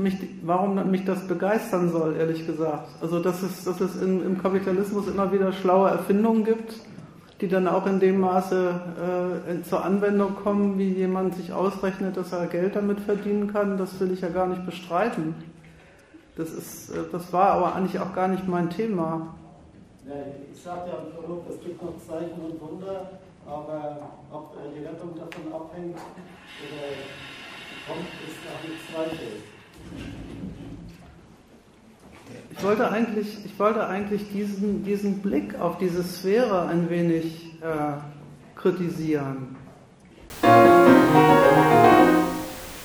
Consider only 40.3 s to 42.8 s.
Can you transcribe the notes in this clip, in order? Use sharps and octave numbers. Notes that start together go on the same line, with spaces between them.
A#2 C#4 F4
F3 C#4 F4
C3 C4 D#4
D#3
F#4 A#4
C3 A#4 C#5
G#4 C5
D#3
F#4 A#4
A#2 F4 G#4
D#4 F#4
F3
C4 D#4